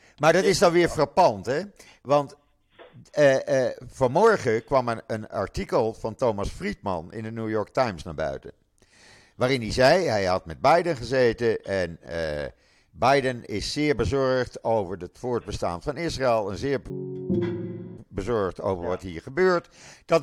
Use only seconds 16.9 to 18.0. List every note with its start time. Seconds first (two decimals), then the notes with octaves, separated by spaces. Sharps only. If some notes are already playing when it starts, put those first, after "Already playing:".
Already playing: C#3 F#3
17.30 A2 F3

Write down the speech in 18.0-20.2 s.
bezorgd over Ja. wat hier gebeurt. Dat